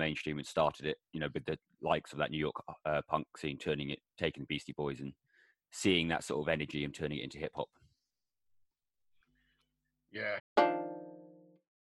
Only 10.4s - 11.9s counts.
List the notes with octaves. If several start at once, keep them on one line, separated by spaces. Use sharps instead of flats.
D#3 F3 D4